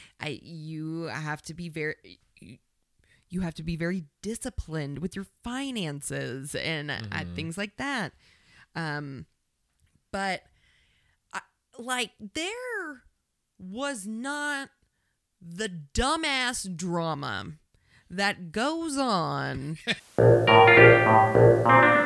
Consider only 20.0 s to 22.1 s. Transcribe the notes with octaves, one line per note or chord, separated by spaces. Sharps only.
A#1
A2 A#4
F4
A#1 G4
A2
A#1
A#2 C4
D4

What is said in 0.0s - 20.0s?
I, you have to be very, you have to be very disciplined with your finances and uh, things like that. Um, but I, like there was not the dumbass drama that goes on